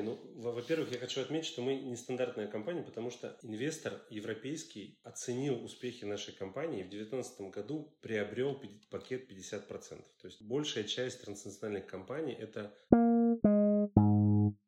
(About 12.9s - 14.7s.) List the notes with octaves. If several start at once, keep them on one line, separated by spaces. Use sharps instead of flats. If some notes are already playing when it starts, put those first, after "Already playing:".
A#3
G#3
G#2